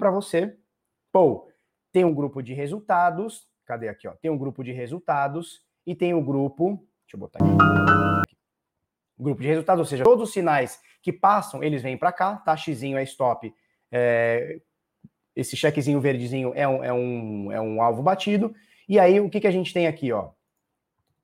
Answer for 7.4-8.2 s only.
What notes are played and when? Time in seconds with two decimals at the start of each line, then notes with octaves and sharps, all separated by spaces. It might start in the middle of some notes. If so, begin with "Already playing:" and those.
Already playing: G#1 G2 E3
7.59 D#6 F6
7.76 F6
7.87 E6 F#6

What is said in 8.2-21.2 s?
aqui. Grupo de resultados, ou seja, todos os sinais que passam, eles vêm para cá, tá? Xzinho é stop, é, esse chequezinho verdezinho é um, é, um, é um alvo batido. E aí, o que, que a gente tem aqui, ó?